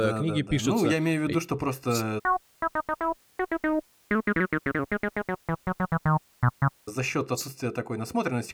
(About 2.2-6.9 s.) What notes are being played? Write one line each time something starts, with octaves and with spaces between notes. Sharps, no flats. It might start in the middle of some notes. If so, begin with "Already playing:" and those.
F#4
E4
D#4
D#4
E4
F#4
E4
D#4
G#3
A3
G#3
E3
F#3
D#3
C#3
D#3
C#3
G#3
G#3
G#3
F#3
E3
F#3
F#3
E3
D#3
B2
C#3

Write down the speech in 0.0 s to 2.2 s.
да, да, книги да, пишутся. Ну, я имею в виду, что просто